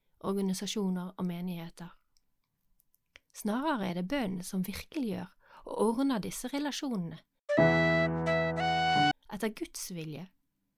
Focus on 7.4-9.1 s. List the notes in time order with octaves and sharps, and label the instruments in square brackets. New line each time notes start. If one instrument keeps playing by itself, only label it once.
[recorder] D5
[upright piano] E2 E3 B3 E4 B4 [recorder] E5
[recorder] E5
E5
F#5
[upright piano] D3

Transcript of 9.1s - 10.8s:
etter Guds vilje,